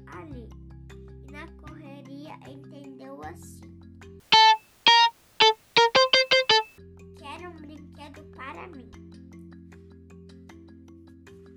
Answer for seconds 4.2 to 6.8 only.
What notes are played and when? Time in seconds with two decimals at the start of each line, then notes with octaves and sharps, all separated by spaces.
4.33 A4
4.88 A#4
5.42 A4
5.78 A#4
5.96 C5
6.14 C5
6.32 C5
6.50 A4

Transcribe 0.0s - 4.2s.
ali. E na correria entendeu assim,